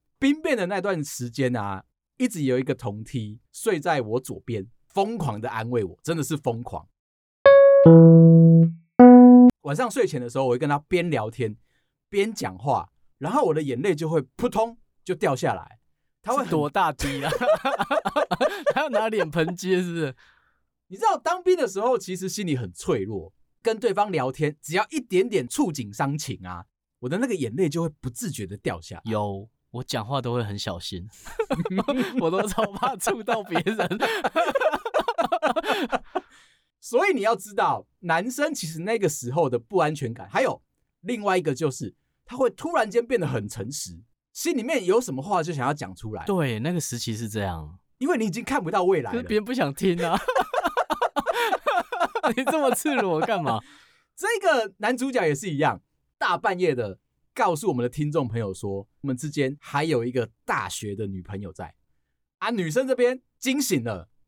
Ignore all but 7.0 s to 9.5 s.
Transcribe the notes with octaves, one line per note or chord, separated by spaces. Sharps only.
C#5
E3
B3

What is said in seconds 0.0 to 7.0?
兵变的那段时间啊，一直有一个同梯睡在我左边，疯狂的安慰我，真的是疯狂。